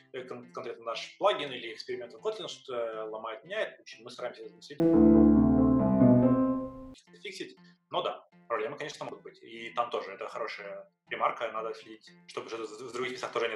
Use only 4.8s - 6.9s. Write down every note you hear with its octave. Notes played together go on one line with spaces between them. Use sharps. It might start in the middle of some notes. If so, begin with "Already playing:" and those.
Already playing: E3
D2
D2
C3
C4
C2
B2
C4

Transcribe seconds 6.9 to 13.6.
фиксить. Но да, проблемы, конечно, могут быть. И там тоже это хорошая ремарка, надо следить, чтобы что-то в других местах тоже не